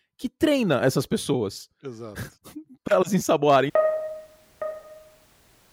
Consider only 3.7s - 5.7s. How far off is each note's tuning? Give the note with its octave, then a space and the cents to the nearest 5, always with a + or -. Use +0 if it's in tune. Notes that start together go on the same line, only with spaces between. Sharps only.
D#5 +5
D#5 -5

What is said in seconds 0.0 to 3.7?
que treina essas pessoas. Exato. para elas ensaboarem.